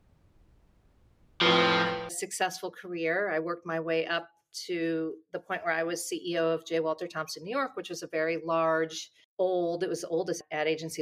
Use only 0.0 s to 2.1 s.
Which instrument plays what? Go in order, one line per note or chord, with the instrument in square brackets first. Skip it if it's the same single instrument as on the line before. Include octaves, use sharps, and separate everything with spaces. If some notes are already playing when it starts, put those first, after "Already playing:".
[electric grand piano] F2 A2 [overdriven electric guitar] F3 [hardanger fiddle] B4 G5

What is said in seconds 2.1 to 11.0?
successful career. I worked my way up to the point where I was CEO of J. Walter Thompson New York, which was a very large, old, it was the oldest ad agency